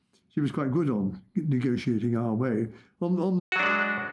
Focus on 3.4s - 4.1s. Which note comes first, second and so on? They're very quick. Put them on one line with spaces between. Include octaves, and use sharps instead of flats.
F#4 F#3 D4 G#3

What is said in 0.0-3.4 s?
she was quite good on negotiating our way. On, on